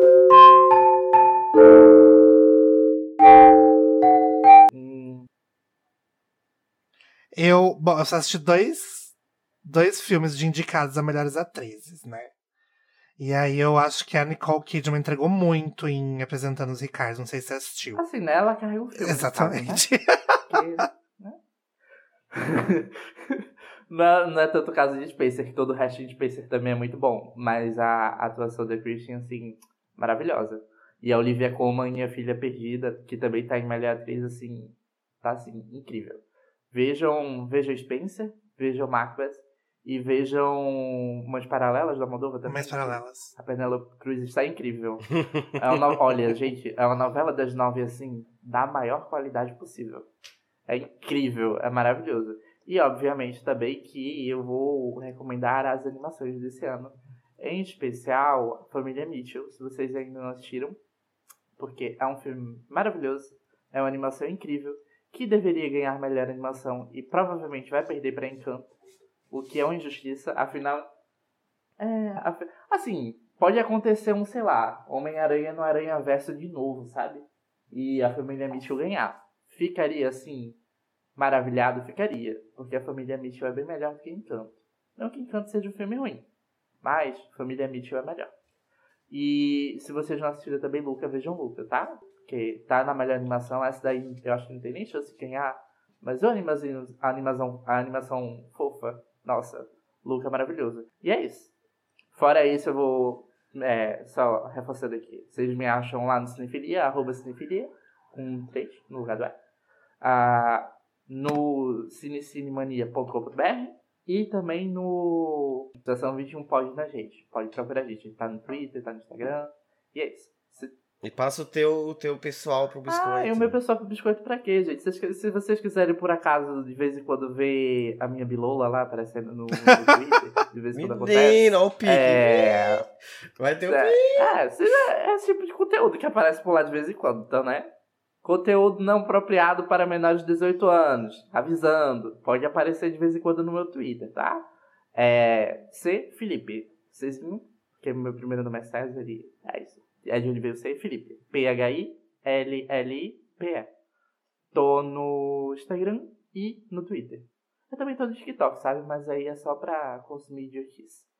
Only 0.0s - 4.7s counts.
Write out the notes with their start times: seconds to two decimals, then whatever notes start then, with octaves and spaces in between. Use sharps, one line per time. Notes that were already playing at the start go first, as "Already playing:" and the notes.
Already playing: F#4 C5
0.30 C6
0.71 A5
1.13 A5
1.54 D#4 A4 C5
3.19 D#4 A4 C5 G5
4.02 F#5
4.44 G5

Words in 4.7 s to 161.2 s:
Hum, Eu, bom, eu só assisti dois, dois filmes de indicados a melhores atrizes, né? E aí eu acho que a Nicole Kidman entregou muito em apresentando os Ricardos, não sei se você assistiu. assim, né? Ela carrega o filme. Exatamente. sabe, né? Porque, né? não, é- não é tanto o caso de Spencer, que todo o resto de Spencer também é muito bom. Mas a atuação da Christian, assim, maravilhosa. E a Olivia Colman e a Filha Perdida, que também tá em melhor atriz, assim, tá, assim, incrível. Vejam, vejam Spencer, vejam Macbeth e vejam umas paralelas da Moldova também. Mais paralelas. A Penelope Cruz está incrível. É uma no- Olha, gente, é uma novela das nove, assim, da maior qualidade possível. É incrível, é maravilhoso. E, obviamente, também que eu vou recomendar as animações desse ano. Em especial, Família Mitchell, se vocês ainda não assistiram. Porque é um filme maravilhoso, é uma animação incrível, que deveria ganhar melhor animação e provavelmente vai perder para Encanto. O que é uma injustiça, afinal. É, afi- assim, pode acontecer um, sei lá, Homem-Aranha no Aranha Verso de novo, sabe? E a família Mitchell ganhar. Ficaria assim, maravilhado? Ficaria. Porque a família Mitchell é bem melhor do que Encanto. Não que Encanto seja um filme ruim, mas família Mitchell é melhor. E se vocês não assistiram também Luca, vejam Luca, tá? Que tá na melhor animação, essa daí eu acho que não tem nem chance de ganhar. Mas a animação, a animação, a animação fofa, nossa, Luca é maravilhoso. E é isso. Fora isso, eu vou é, só reforçando aqui. Vocês me acham lá no Cinefilia, arroba Cinefilia, com 3 no lugar do E. Ah, no cinecinemania.com.br e também no Estação 21 pode na gente. Pode procurar a gente. Tá no Twitter, tá no Instagram. E é isso. E passa o teu, o teu pessoal pro biscoito. Ah, e o meu pessoal pro biscoito pra quê, gente? Se vocês, se vocês quiserem, por acaso, de vez em quando ver a minha bilola lá aparecendo no, no Twitter, de vez em quando acontece. Menino, olha o pique. É, Vai ter o É, pique. é, seja é esse tipo de conteúdo que aparece por lá de vez em quando, então, né? Conteúdo não apropriado para menores de 18 anos. Avisando. Pode aparecer de vez em quando no meu Twitter, tá? É. C. Felipe. Cezinho, que é meu primeiro nome é César e é isso. É de onde veio C. Felipe. P-H-I-L-L-I-P-E. Tô no Instagram e no Twitter. Eu também tô no TikTok, sabe? Mas aí é só pra consumir idiotice.